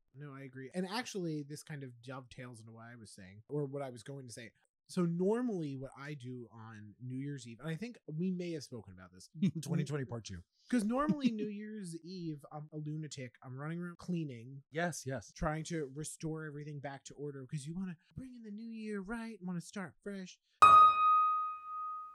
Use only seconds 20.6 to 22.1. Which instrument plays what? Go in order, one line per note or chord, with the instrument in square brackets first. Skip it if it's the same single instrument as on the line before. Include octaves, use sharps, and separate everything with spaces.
[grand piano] D#6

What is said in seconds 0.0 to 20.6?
no i agree and actually this kind of dovetails into what i was saying or what i was going to say so normally what i do on new year's eve and i think we may have spoken about this 2020 part two. because normally new year's eve i'm a lunatic i'm running around cleaning Yes, yes. trying to restore everything back to order because you want to bring in the new year right want to start fresh